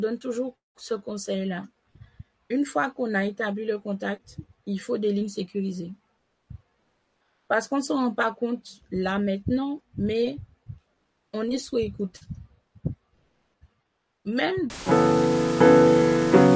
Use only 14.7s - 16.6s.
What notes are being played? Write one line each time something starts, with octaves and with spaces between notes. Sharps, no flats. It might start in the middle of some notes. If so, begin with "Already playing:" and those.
F#2 C#3 E3 B3 A4
F#2 C#3 E3 B3 A4
C#3 F#3 B3